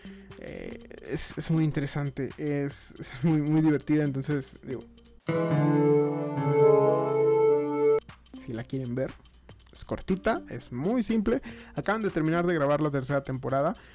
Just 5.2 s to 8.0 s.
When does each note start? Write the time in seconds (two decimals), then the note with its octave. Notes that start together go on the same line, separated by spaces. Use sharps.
5.28 E3 G#3
5.50 D3 D4
5.73 A4
5.94 E3
6.16 D4
6.37 C#3 A4
6.59 G#3
6.82 E3
7.03 A4
7.25 A4
7.47 D4
7.69 A4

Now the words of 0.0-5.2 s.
eh, es, muy interesante, es, muy, muy divertida, entonces digo,